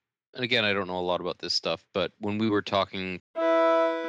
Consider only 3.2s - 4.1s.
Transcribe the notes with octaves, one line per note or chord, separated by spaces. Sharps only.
E4 B4 E5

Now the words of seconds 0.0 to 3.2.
and again i don't know a lot about this stuff but when we were talking